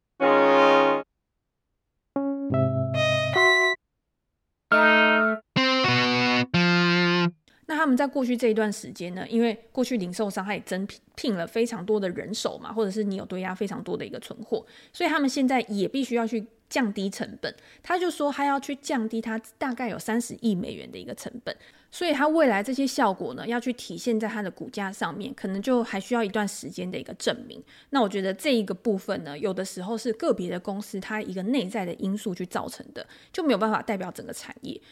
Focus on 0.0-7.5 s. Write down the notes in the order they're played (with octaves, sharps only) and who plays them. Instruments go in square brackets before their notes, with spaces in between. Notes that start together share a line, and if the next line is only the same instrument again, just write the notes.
[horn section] D#3 G#3 C#4 F4
[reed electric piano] C#4
G#2 C3 E5
[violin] D#5
[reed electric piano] F#4 E5 C6 [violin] B6
[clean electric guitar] A3 [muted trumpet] D#4 [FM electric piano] F6
[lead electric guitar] C4
B3 F#4
F3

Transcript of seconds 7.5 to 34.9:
那他们在过去这一段时间呢，因为过去零售商他也增聘了非常多的人手嘛，或者是你有堆压非常多的一个存货，所以他们现在也必须要去。降低成本，他就说他要去降低他大概有三十亿美元的一个成本，所以他未来这些效果呢，要去体现在他的股价上面，可能就还需要一段时间的一个证明。那我觉得这一个部分呢，有的时候是个别的公司它一个内在的因素去造成的，就没有办法代表整个产业。